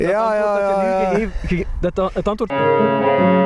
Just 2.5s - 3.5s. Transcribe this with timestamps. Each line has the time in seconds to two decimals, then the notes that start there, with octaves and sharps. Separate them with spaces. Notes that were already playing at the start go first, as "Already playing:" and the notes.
Already playing: C#3
2.58 D#3
2.78 A3
2.98 C#3 C4
3.18 F#3